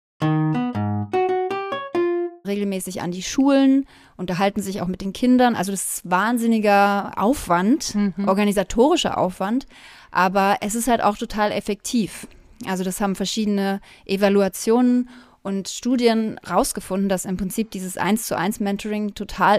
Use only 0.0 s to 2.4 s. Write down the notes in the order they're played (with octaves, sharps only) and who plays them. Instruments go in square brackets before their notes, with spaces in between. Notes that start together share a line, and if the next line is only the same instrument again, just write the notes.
[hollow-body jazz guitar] D#3
B3
G#2
F#4
F#4
G4
C#5
F4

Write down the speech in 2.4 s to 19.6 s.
regelmäßig an die Schulen, unterhalten sich auch mit den Kindern. Also das ist wahnsinniger Aufwand, organisatorischer Aufwand, aber es ist halt auch total effektiv. Also das haben verschiedene Evaluationen und Studien rausgefunden, dass im Prinzip dieses 1 zu 1 Mentoring total